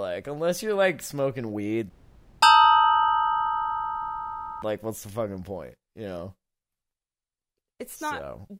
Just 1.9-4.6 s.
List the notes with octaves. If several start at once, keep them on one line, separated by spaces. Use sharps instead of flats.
A5 A#5 D#6 E6 G6 F#7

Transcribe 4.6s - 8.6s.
like what's the fucking point? You know. It's not So.